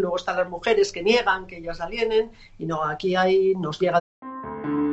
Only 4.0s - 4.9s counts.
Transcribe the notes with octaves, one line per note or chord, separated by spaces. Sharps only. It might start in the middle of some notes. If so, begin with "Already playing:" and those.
C4
D2
D3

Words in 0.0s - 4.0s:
luego están las mujeres que niegan que ellas alienen, y no, aquí hay, nos llega